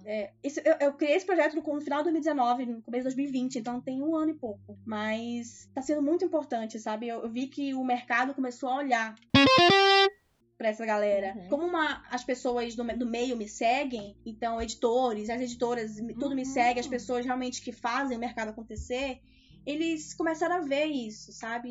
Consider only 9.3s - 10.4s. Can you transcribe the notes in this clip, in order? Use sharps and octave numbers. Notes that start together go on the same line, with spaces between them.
C#4
C5
F4
G4